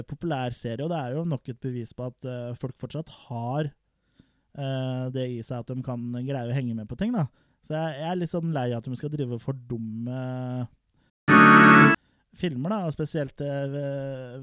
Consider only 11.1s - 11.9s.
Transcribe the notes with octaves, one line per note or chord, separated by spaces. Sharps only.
D3 F#3 A3 C#4 D#4
E4
D#4
E4